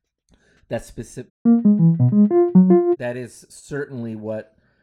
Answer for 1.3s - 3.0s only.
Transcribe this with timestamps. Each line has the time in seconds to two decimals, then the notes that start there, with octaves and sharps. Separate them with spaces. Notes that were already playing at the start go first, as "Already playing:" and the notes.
1.45 A#3
1.65 G#3
1.79 E3
2.00 B2
2.12 G#3
2.31 F4
2.55 F#3
2.70 F4